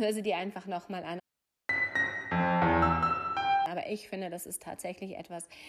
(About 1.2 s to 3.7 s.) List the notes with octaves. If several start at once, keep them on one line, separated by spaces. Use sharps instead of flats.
B6
A#6
F2
E2
E6
E6
G5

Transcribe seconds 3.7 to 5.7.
Aber ich finde, das ist tatsächlich etwas